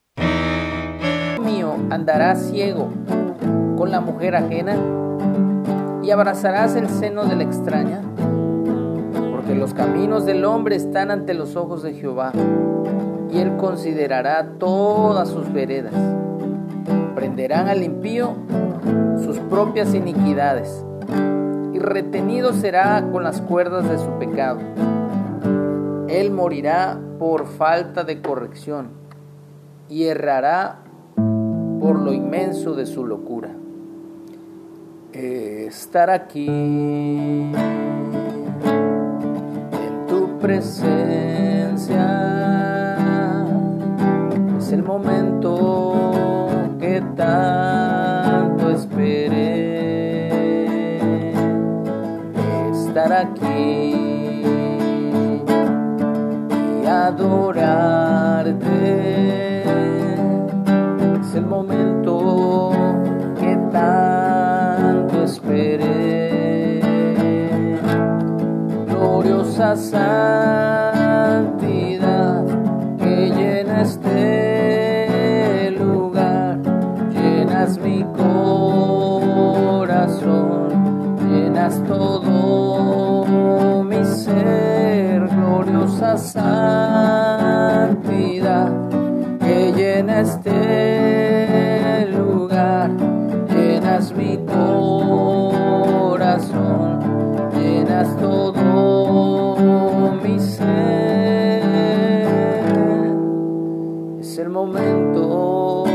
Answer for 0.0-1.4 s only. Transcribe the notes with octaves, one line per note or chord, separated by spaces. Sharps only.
E2 E3 D#4
E3 D4 C#5